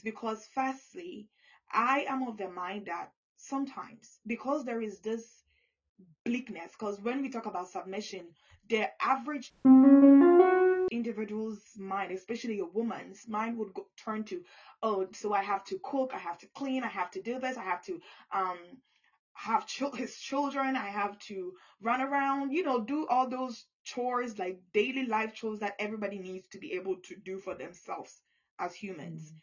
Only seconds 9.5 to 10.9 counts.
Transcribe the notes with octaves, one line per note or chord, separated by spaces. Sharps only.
C4
C#4
C#4
F4
F#4